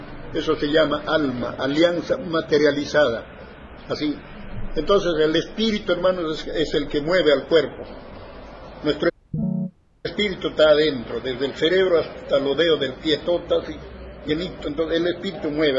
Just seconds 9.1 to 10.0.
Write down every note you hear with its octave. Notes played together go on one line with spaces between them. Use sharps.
D#3 F#3 A3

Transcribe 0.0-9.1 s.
eso se llama alma, alianza materializada. Así. Entonces el espíritu, hermanos, es, es el que mueve al cuerpo. Nuestro